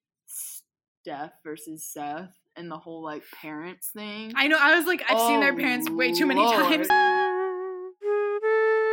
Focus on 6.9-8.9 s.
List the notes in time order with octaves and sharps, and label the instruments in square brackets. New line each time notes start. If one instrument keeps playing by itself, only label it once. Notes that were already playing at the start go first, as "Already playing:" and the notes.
Already playing: [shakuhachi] F#4 [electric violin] G#5
[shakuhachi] G#4
A4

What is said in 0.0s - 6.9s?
Steph versus Seth and the whole like parents thing. I know. I was like, I've seen their Oh, parents way too many Lord. times.